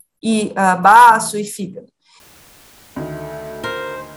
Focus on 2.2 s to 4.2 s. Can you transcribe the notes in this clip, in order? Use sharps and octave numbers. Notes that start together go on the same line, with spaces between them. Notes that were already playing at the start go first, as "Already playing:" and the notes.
D2 D#3 A3
A#4 C5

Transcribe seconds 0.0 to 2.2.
e uh, baço e fígado.